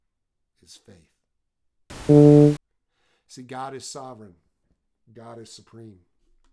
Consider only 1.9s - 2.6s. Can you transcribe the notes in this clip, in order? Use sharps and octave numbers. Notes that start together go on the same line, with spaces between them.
D3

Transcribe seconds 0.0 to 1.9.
is faith.